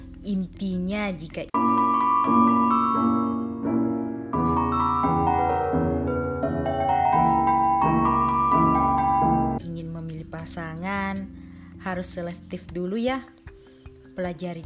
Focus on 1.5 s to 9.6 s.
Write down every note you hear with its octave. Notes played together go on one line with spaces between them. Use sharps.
A#2 A#3 C#4 E4 B5 D6
B5 D6
C#6
B5 D6
A#2 A#3 C#4 E4 B5 D6
B5 D6
C#6 E6
A#2 A#3 C#4 E4
A#2 A#3 C#4 E4
E2 C#3 E3 B3 B5 D6
A#5 C#6
E6
B5 D6
E2 C#3 E3 B3 G5 B5
F#5 A#5
B4
A#4 C#5
E2 C#3 E3 B3
B4
E2 C#3 E3 B3 C#5 E5
E5 G5
G5
F#5 A#5
A#5
C#2 C#3 E3 A#3 E4 G5 B5
G5 B5
C#2 C#3 E3 A#3 E4 A#5 C#6
B5 D6
B5 D6
C#2 C#3 E3 A#3 E4 B5 D6
G5 B5
G5 B5
C#2 C#3 E3 A#3 E4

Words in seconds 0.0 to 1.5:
intinya jika